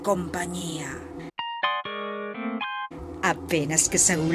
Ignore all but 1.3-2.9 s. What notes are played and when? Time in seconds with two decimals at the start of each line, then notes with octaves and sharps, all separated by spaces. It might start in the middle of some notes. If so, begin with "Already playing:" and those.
1.39 A#5
1.63 D5 F#5 G#5 C6 D#6
1.85 G#3 G#4 A#4 D5 C#6
2.34 A3 A#3 C4
2.61 G#5 C6 C#6 G6